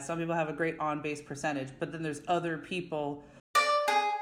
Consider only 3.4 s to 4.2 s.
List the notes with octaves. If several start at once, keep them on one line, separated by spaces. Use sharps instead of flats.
D5
G#4